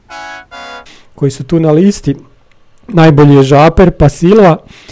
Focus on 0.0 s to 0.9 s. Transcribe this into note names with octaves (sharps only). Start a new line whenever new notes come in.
C#4 E4 F#5 G#5
G#3 B3 C#4 B4 F5